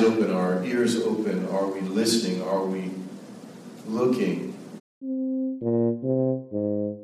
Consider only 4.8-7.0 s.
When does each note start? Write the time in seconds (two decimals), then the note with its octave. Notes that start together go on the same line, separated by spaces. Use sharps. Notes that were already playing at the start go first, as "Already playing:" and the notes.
5.02 C4
5.61 A#2
6.03 C3
6.52 G#2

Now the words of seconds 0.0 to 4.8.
open? Are our ears open? Are we listening? Are we looking?